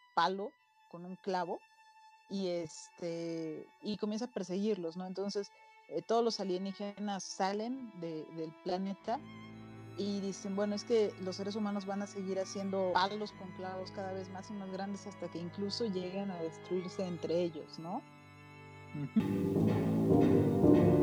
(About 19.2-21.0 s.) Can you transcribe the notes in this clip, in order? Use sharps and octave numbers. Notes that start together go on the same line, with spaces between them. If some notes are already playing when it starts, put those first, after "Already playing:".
Already playing: A1 G2 D3 F3 A#3
A1 A2 E3
G1 F2 D3 G3 A#3
D2 D3 F3 A#3 D4